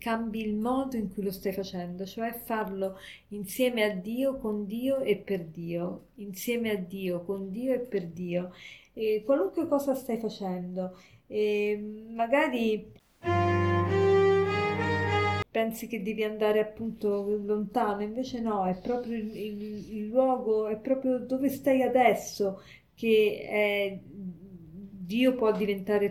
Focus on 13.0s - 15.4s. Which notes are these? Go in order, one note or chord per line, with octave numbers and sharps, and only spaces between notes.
G2 F3 F4
G4
G2 D#3 G#4
A#4
G#4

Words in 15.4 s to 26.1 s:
pensi che devi andare appunto lontano, invece no, è proprio il, il, il luogo, è proprio dove stai adesso che è, Dio può diventare